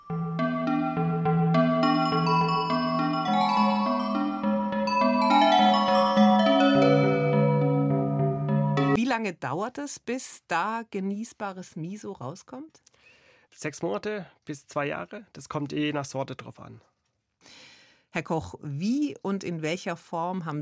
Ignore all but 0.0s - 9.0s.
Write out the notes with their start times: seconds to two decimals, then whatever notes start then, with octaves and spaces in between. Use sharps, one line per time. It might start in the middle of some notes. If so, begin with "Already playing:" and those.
Already playing: D6
0.10 E3
0.39 B3
0.67 D4
0.97 E3
1.25 E3
1.54 B3
1.83 D4 C#6
2.05 C#6
2.12 E3
2.26 B5
2.41 E3
2.48 C#6
2.70 B3 C#6
2.99 D4
3.13 C#6
3.25 G#3 F#5
3.33 G#5
3.41 A5
3.49 B5
3.57 G#3 C#6
3.86 B3
4.00 D6
4.15 D4
4.43 G#3
4.72 G#3
4.87 B5
5.01 B3
5.22 A5
5.30 D4 G#5
5.41 E5
5.52 F#5
5.59 G#3
5.74 C#6
5.88 G#3
5.95 D6
6.17 G#3 F#5
6.39 E5
6.46 C#4
6.60 C#5
6.75 D3
6.82 B4
7.03 D3
7.33 G#3
7.61 C#4
7.90 D3
8.19 D3
8.49 G#3
8.77 C#4 G#4